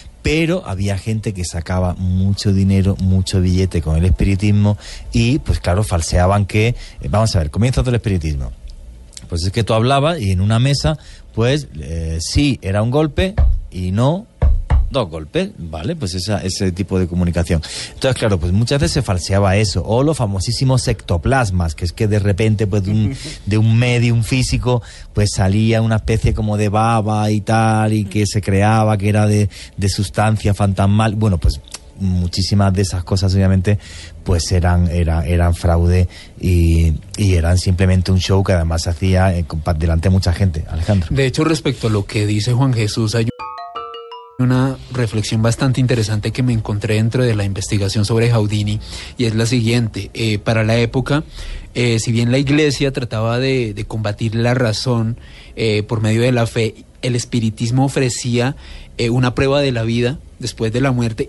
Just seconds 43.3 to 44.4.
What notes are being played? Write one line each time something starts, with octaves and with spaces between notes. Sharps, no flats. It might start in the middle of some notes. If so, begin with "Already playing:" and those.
Already playing: B4
A5 C#6 D#6
F5
A#4 D6 E6
A#4
B5